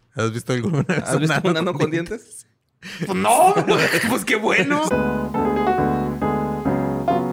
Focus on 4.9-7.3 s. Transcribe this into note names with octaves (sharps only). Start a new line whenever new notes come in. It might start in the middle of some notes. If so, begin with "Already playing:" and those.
D2 D3 G#3 B3 B4
D2 D3 G#3 B3 A4
G#4
G#4
F#4
D2 D3 G#3 B3
D2 D3 G#3 B3 G#4
C#2 C#3 F#3 B3
C#3 F#3 B3 F4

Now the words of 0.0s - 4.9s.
¿Has visto alguna vez ¿Has visto ano un ano con dientes? Pues no, pues qué bueno.